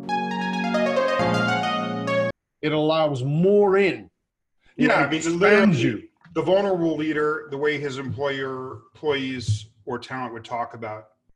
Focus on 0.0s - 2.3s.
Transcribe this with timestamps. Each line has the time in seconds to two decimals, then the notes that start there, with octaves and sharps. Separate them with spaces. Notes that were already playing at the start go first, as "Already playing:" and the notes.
Already playing: C#3 F#3 A#3 C#4
0.09 G#5
0.31 A#5
0.41 G#5
0.53 G#5
0.64 F5
0.74 D#5
0.86 C#5
0.96 C5
1.08 D#5
1.19 A#2 F3 G#3 C#4 F5
1.34 F5
1.48 F#5
1.63 D#5
2.07 C#5